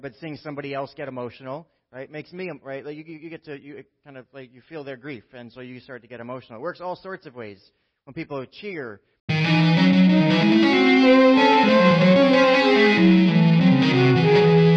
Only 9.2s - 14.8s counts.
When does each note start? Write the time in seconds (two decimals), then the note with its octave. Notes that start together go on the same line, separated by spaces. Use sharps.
9.29 D#3
9.44 E3 D#4
9.77 F#3 C#4
9.93 F#3
10.09 F#3 D#4
10.20 D#3
10.30 E3
10.41 G#3 E4
10.52 A3
10.63 C#4
10.73 C4 F#4
11.05 C5
11.37 C#4 A4
11.53 C4
11.63 G#3
11.69 A3 C5
11.80 F#3
11.90 E3
12.01 F#3 C#5
12.16 C#4
12.22 C4
12.33 C#4 C5
12.44 C4
12.54 C#4
12.65 C4 G#4
12.76 A3
12.86 G#3
12.97 F#3 E4
13.28 E3 A3
13.61 F#3 C4
13.71 C#3
13.82 D#3
13.93 C3 F#4
14.16 E3
14.24 D#3 G#4
14.35 F#3
14.41 E3